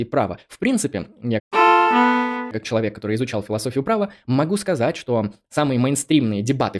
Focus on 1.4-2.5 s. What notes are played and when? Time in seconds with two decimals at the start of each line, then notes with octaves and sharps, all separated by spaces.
1.53 F4 A4
1.93 B3